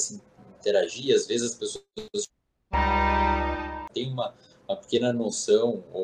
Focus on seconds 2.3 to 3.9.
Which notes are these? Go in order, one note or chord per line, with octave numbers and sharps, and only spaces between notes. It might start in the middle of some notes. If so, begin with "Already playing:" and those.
C#2 G3 D#4 A5 A#5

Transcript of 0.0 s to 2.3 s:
assim, interagir, às vezes as pessoas